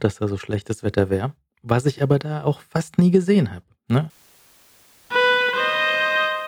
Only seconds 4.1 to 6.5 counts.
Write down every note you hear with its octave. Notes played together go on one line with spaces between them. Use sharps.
B4
C5 D#5